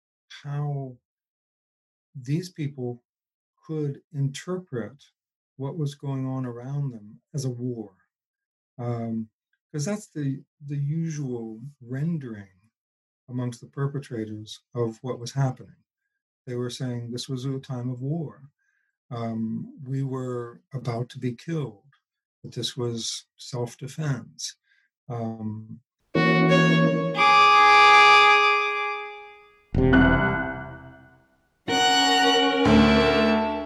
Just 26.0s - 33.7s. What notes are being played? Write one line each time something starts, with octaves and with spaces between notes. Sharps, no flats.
E3 A#3 C#4 F#4
C#5
G#4 D6
E1 C3
C2 F#6
C#4 A#4 F#5 F#6
D2 E5 A5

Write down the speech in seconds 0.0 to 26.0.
how these people could interpret what was going on around them as a war, because um, that's the the usual rendering amongst the perpetrators of what was happening. They were saying this was a time of war. Um, we were about to be killed. That this was self-defense. Um,